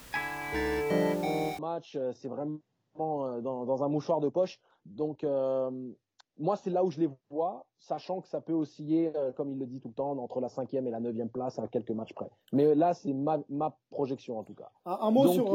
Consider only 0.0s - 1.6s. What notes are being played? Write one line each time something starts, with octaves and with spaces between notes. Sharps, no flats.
D3 E4 G#5
C#2 D#4 A4 A6
F3 G3 D4 D#5
D#3 F#5 G5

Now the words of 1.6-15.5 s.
matchs. Euh, c'est vraiment dans, dans, un mouchoir de poche. Donc moi, c'est là où je les vois, sachant que ça peut osciller, euh, comme il le dit tout le temps, entre la cinquième et la neuvième place à quelques matchs près. Mais là, c'est ma, ma projection en tout cas. Un, mot sur,